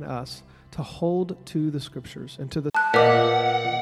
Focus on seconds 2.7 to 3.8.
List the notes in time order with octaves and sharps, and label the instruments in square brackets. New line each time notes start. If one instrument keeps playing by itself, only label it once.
[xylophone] A5 F#6
[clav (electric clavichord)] A#2 [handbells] A#3 F4 B4 [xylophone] D#5 D6 B6 [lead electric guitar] F#5